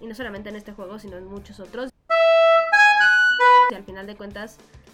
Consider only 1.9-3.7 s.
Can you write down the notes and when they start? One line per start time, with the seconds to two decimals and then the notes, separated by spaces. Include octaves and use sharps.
2.10 E5
2.73 G#5
3.00 F#6
3.40 B4